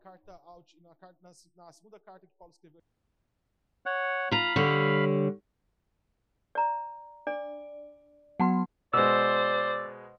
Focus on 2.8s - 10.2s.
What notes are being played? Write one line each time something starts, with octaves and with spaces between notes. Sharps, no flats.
C#5 F#5
F4 F5 A#5 B5
D3 G3 C#5
D5 A#5
D4 D5
F#3 B3 F#5 A5 B5 C6
B2 G#3 C5 D5 E6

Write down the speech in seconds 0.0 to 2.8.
carta, na, na segunda carta que Paulo escreveu